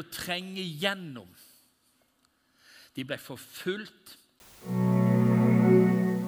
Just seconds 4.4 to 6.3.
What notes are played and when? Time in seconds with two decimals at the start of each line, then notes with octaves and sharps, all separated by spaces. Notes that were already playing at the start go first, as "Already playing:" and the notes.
4.62 B2 F#3 A3
5.54 F#4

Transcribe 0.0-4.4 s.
å trenge gjennom. De ble forfulgt,